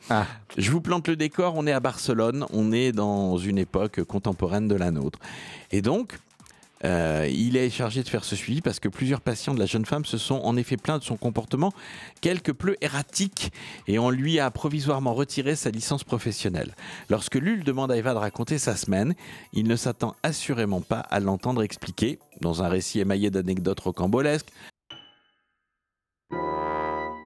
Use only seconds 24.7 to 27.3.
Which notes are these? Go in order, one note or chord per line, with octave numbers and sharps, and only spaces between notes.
F#7
D#2 F3 B5